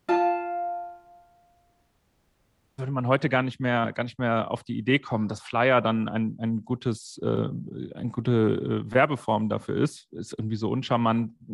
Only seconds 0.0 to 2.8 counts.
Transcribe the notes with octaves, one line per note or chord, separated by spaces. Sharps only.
F4 F5 A5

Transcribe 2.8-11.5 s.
Würde man heute gar nicht mehr, gar nicht mehr auf die Idee kommen, dass Flyer dann ein, ein gutes, äh, eine gute äh, Werbeform dafür ist. Ist irgendwie so uncharmant.